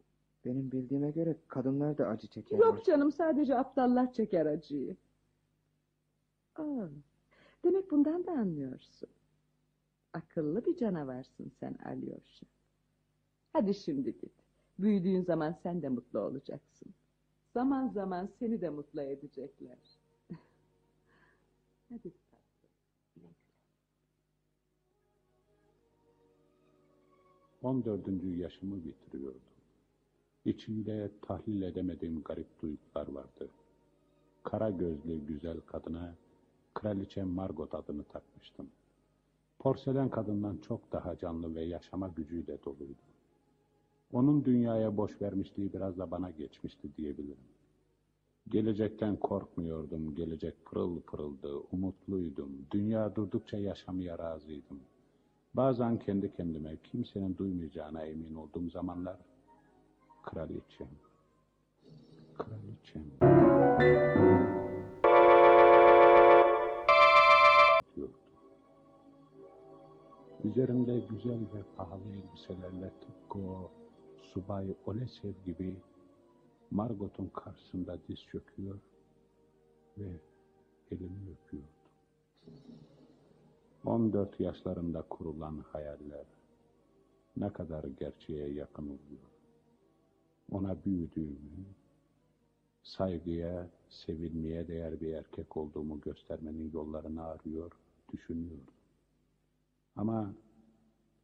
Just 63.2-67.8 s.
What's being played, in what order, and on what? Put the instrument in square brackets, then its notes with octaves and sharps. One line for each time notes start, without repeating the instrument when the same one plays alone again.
[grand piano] C#2 F3 D4 E4 F4
C#4 C#5 C6
B4 F#5
D2 B3 F#4 A6 B6
D5
G2 D#3 F#3 C4
[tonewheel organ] F4 A4 B4 C#5 D5
D5 E5 C6 D6